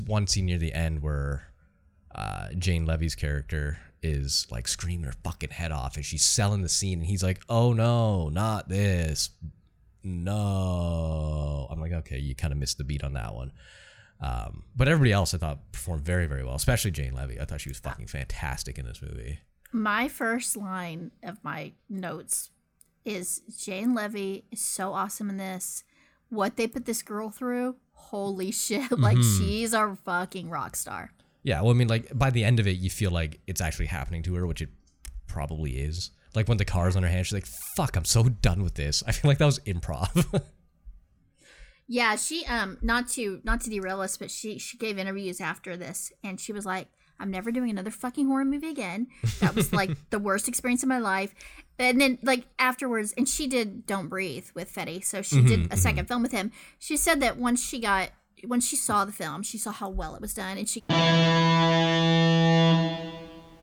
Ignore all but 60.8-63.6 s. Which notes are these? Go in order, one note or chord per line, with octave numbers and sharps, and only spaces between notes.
E3 E4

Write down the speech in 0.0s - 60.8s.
one scene near the end where uh, Jane Levy's character is like screaming her fucking head off, and she's selling the scene, and he's like, "Oh no, not this, no." I'm like, okay, you kind of missed the beat on that one. Um, but everybody else I thought performed very very well, especially Jane Levy. I thought she was fucking fantastic in this movie. my first line of my notes is Jane Levy is so awesome in this. What they put this girl through, holy shit! Like Mm-hmm. she's a fucking rock star. Yeah, well, I mean, like by the end of it, you feel like it's actually happening to her, which it probably is. Like when the car's on her hand, she's like, "Fuck, I'm so done with this." I feel like that was improv. Yeah, she um not to not to derail us, but she she gave interviews after this, and she was like, "I'm never doing another fucking horror movie again. That was like the worst experience of my life." And then like afterwards, and she did Don't Breathe with Fede, so she did mm-hmm, a 2nd mm-hmm. film with him. She said that once she got when she saw the film, she saw how well it was done, and she